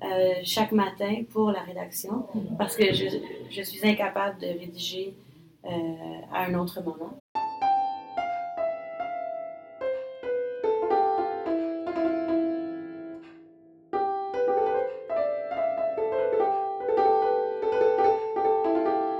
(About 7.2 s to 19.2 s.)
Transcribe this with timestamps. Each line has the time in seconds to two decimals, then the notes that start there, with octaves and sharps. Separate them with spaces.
7.35 A5
7.62 G5
8.17 F5
8.57 E5
9.00 F5
9.81 C5
10.23 B4
10.64 A4
10.82 F4
10.90 G4
11.18 F4
11.46 E4
11.87 F4
11.96 E4
12.05 F4
12.28 E4
13.93 G4
14.34 B4
14.48 G4
14.57 A4
14.66 B4
14.74 C5
15.10 E5
15.16 D5
15.51 F5
15.57 E5
15.78 E5
15.97 A4
16.12 C5
16.19 B4
16.32 A4
16.40 G4
16.80 B4
16.88 A4
16.97 G4
17.05 A4
17.22 B4
17.62 A4
17.72 B4
17.81 A4
17.98 G4
18.04 A4
18.36 G4
18.45 A4
18.64 E4
18.75 F4
18.86 G4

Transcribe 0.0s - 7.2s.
chaque matin pour la rédaction parce que je, je suis incapable de rédiger à un autre moment.